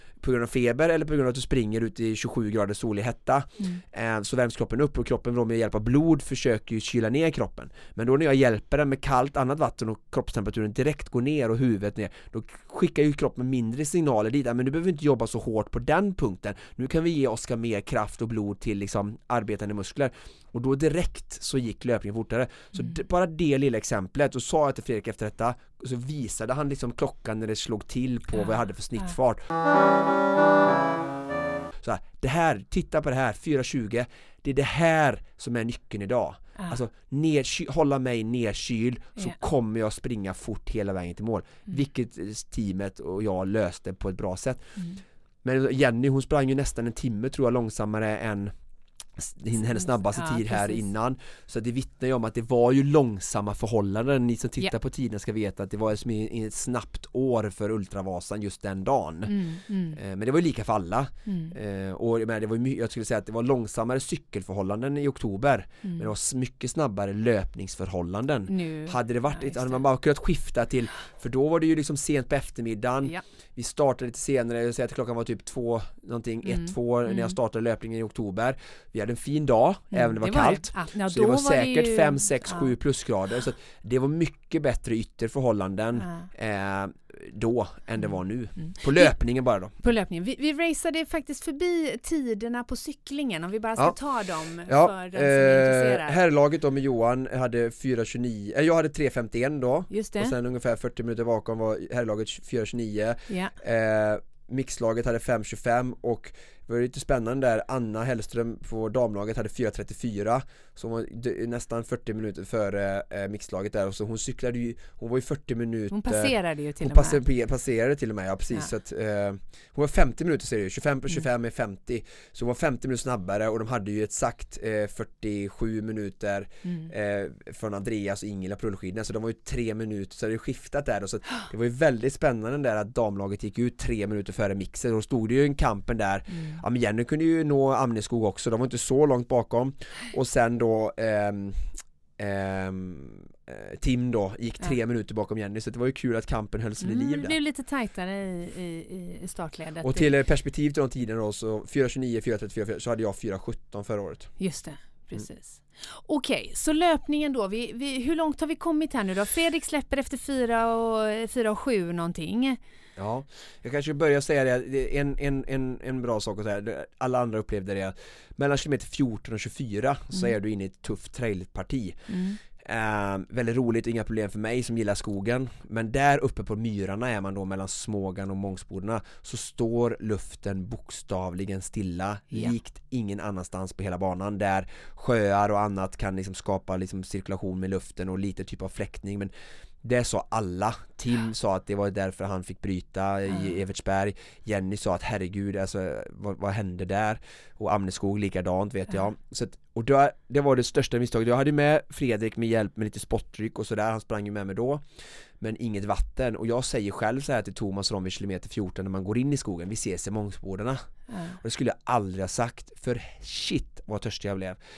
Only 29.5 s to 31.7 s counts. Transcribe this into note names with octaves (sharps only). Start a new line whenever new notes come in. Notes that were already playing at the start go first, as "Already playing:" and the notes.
Already playing: E3
D4
G3 C#4
G3 C#4
E3 D4
C#3 E4
C#3
E2 D5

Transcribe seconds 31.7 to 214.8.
Så här, det här, titta på det här, 4.20 det är det här som är nyckeln idag ja. Alltså ner, hålla mig nedkyld så ja. kommer jag springa fort hela vägen till mål mm. Vilket teamet och jag löste på ett bra sätt mm. Men Jenny hon sprang ju nästan en timme tror jag långsammare än hennes snabbaste ja, tid här precis. innan Så det vittnar ju om att det var ju långsamma förhållanden Ni som tittar yeah. på tiden ska veta att det var som ett snabbt år för Ultravasan just den dagen mm, mm. Eh, men det var ju lika för alla mm. Eh, och men det var jag skulle säga att det var långsammare cykelförhållanden i oktober Men mm. det var mycket snabbare löpningsförhållanden nu. Hade det varit, ja, hade man bara kunnat skifta till För då var det ju liksom sent på eftermiddagen ja. Vi startade lite senare, jag säger att klockan var typ två någonting, mm. ett, två när jag mm. startade löpningen i oktober Vi hade en fin dag, mm, även om det var det kallt var, ja, Så det var, var säkert ju, 5, 6, 7 plusgrader så det var mycket bättre ytterförhållanden eh, då än det var nu. Mm. På löpningen bara då. På löpningen. Vi, vi raceade faktiskt förbi tiderna på cyklingen om vi bara ska ja. ta dem ja. för den som är eh, intresserad. Herrlaget då med Johan hade 4.29, äh, jag hade 3.51 då. Just det. Och sen ungefär 40 minuter bakom var herrlaget 4.29. Ja. Eh, mixlaget hade 5.25 och det var lite spännande där, Anna Hellström på damlaget hade 4.34 Så hon var nästan 40 minuter före eh, mixlaget där. Och så hon cyklade ju Hon var ju 40 minuter Hon passerade ju till och med. Hon passerade, till och med, ja precis. Ja. så att eh, Hon var 50 minuter ser du 25 på 25 mm. är 50 Så hon var 50 minuter snabbare och de hade ju exakt eh, 47 minuter mm. eh, Från Andreas och Ingela på rullskidorna. Så de var ju 3 minuter så det skiftat där och så Det var ju väldigt spännande där att damlaget gick ut 3 minuter före mixen och då stod det ju en kampen där mm ja men Jenny kunde ju nå Amneskog också, de var inte så långt bakom och sen då ehm, ehm, eh, Tim då gick tre Ja. minuter bakom Jenny så det var ju kul att kampen hölls vid liv Mm, det blev lite tajtare i, i, i startledet. Och till perspektiv till de tiderna då så 4.29, 4.34 så hade jag 4.17 förra året. Just det, precis. Okej, så löpningen då. Vi, vi, hur långt har vi kommit här nu då? Fredrik släpper efter 4 och, 4 och 7 någonting. Ja, jag kanske börjar säga det, en, en, en, en bra sak att säga, alla andra upplevde det mellan kilometer 14 och 24 så Mm. är du inne i ett tufft trailparti. Mm. Eh, väldigt roligt, inga problem för mig som gillar skogen Men där uppe på myrarna är man då mellan Smågan och Mångsbodarna Så står luften bokstavligen stilla Ja. likt ingen annanstans på hela banan Där sjöar och annat kan liksom skapa liksom cirkulation med luften och lite typ av fläktning men det sa alla. Tim sa att det var därför han fick bryta i Evertsberg. Jenny sa att herregud, alltså, vad, vad hände där? Och Amneskog likadant vet jag. Så att, och då, det var det största misstaget. Jag hade med Fredrik med hjälp med lite spottryck och sådär. Han sprang ju med mig då. Men inget vatten. Och jag säger själv så här till Thomas och dem vid kilometer 14 när man går in i skogen. Vi ses i Mångsbodarna. Ja. Och det skulle jag aldrig ha sagt. För shit vad törstig jag blev.